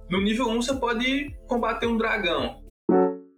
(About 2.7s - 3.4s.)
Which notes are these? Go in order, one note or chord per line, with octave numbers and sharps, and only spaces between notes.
F#3 C#4 F#4 A4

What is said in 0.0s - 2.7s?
No nível 1 você pode combater um dragão.